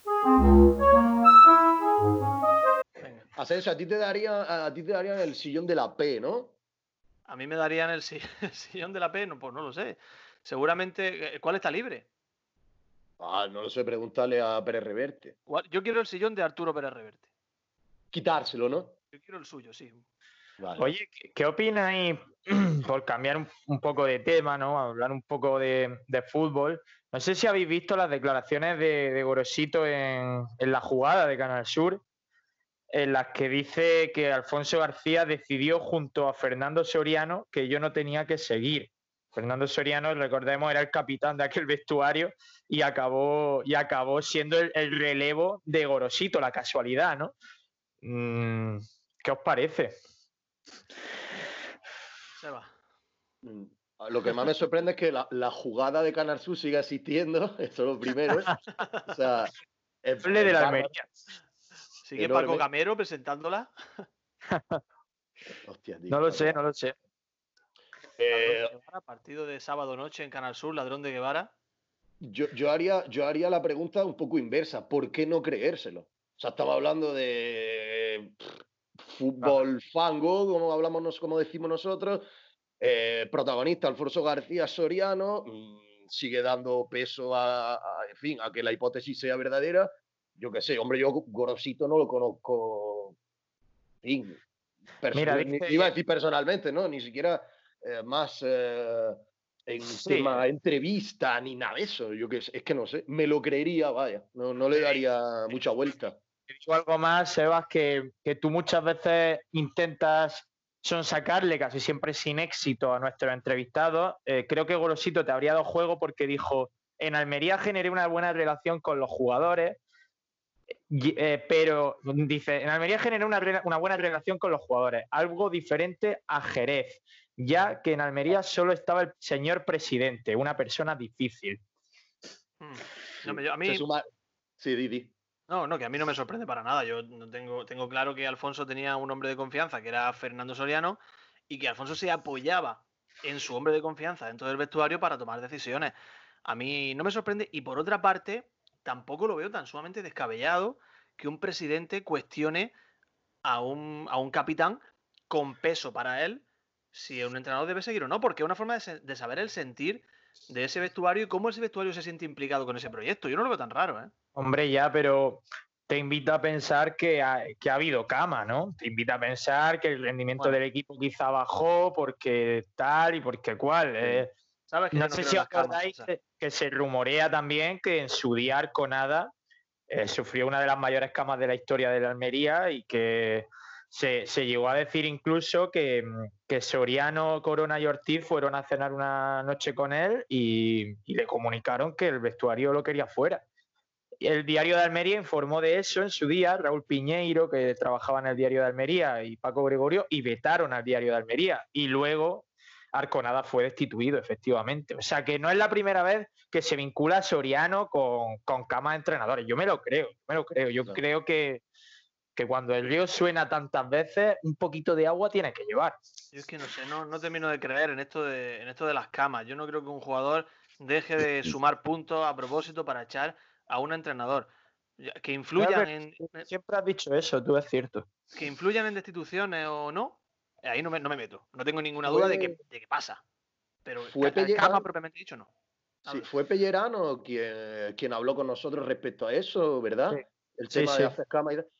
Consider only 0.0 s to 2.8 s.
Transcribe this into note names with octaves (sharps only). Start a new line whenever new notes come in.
G#4
C4
C#2
C#5
A#3
E6
E4
G#4
G#2
C#4
D#5
C5